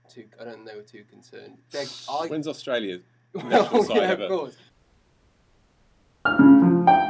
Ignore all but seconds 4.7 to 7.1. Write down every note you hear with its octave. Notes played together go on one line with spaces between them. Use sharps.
F6
C#3
F3
G5